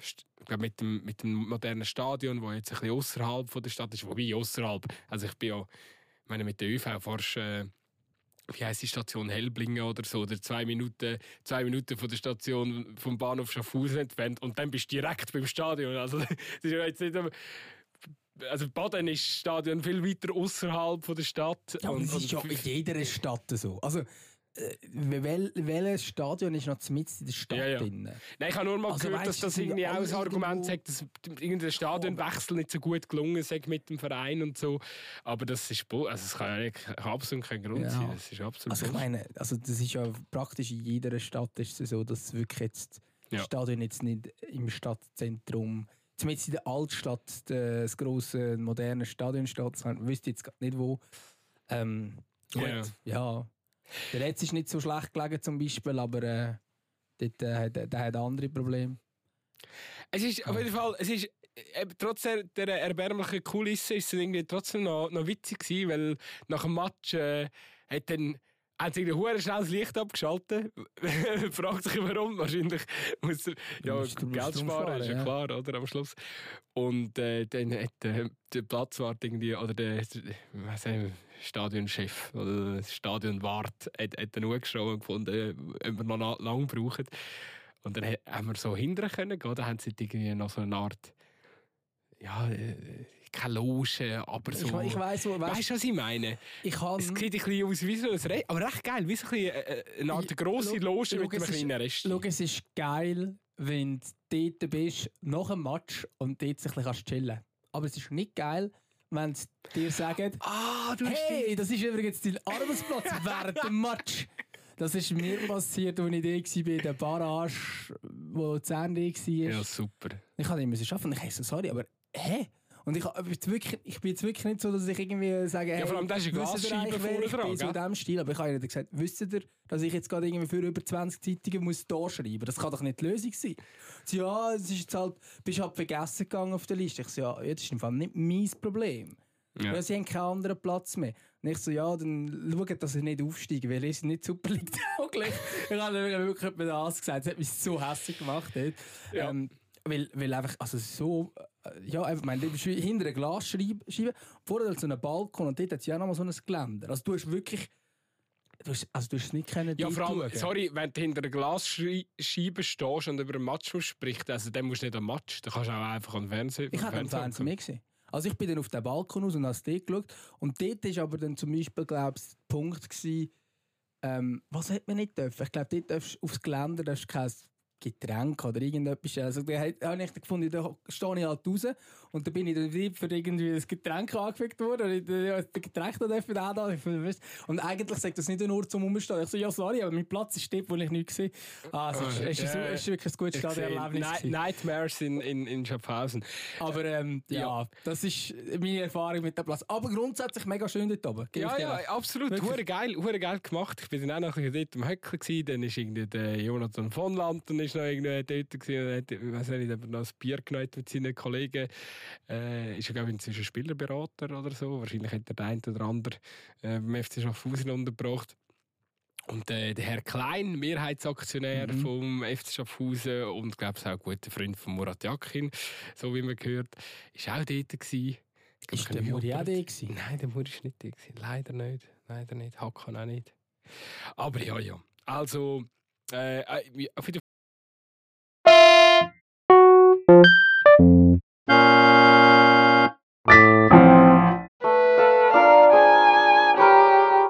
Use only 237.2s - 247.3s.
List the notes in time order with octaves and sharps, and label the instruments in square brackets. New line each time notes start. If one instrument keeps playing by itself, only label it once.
[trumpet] F4 [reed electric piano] E5
[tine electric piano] F#4
F3
G6
D5
F2
[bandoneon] A#2 C#4 F5 G6
[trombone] A2 [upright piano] D6 A6 B6
[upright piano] A1 F3 [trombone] C4
[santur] A3 [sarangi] B4
[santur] A4 F5
[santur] D4 F4 A#4 [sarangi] F5
[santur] G#4 C5 G5 [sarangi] G#5
[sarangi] G4 [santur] A#4 B4 C#5